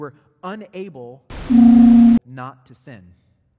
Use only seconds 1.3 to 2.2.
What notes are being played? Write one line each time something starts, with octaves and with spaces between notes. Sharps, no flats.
A#3 C4